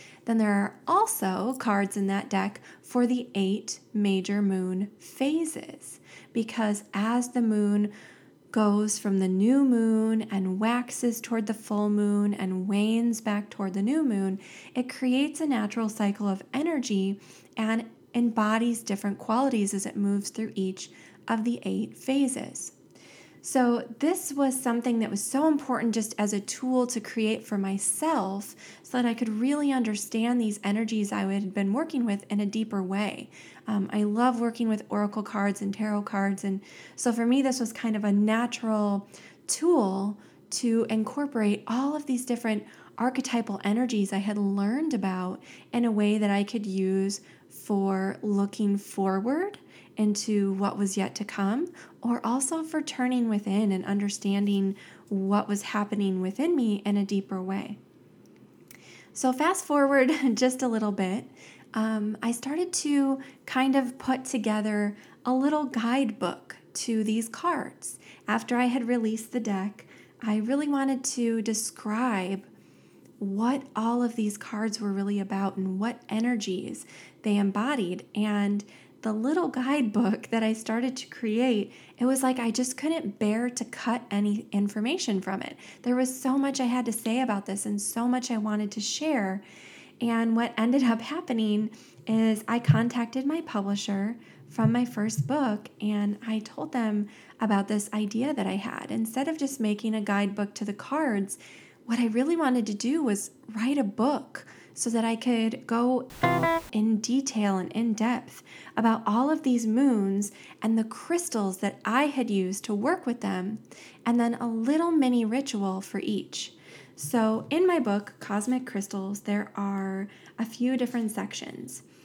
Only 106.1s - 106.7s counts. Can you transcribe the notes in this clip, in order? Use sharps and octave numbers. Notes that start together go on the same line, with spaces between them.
C3 E3 F4
E4